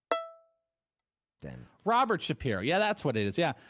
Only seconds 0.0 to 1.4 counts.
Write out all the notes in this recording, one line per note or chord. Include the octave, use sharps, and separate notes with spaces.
E5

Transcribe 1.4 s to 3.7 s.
Then Robert Shapiro. Yeah, that's what it is. Yeah.